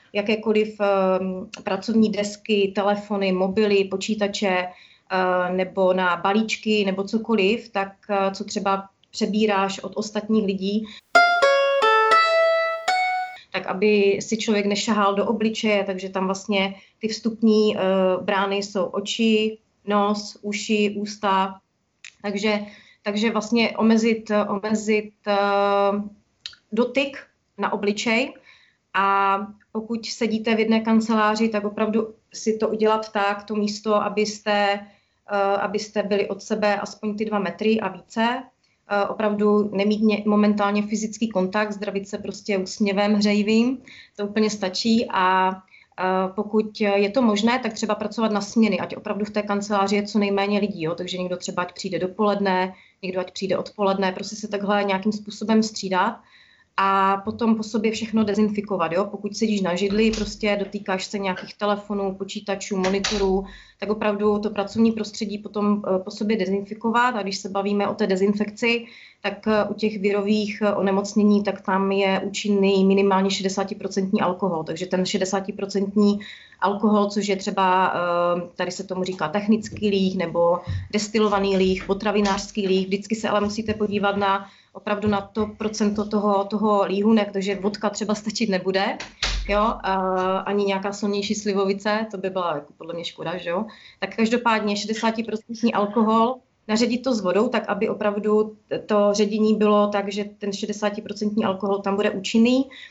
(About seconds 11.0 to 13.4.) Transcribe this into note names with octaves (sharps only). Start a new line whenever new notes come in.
F5
C#5
A4
E5
F#5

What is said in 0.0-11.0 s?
jakékoliv um, pracovní desky, telefony, mobily, počítače, nebo na balíčky nebo cokoliv, tak eh, co třeba přebíráš od ostatních lidí,